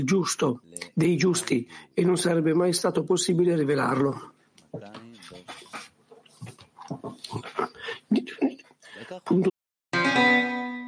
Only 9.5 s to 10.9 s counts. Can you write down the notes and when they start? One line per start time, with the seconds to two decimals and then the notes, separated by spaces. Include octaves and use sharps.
9.93 F3
10.04 C#4
10.16 B3